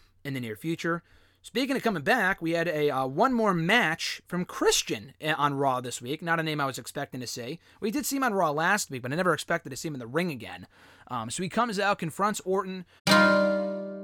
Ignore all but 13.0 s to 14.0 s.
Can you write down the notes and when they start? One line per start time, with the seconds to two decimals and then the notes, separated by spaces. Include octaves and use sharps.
13.07 G3 D#4 F4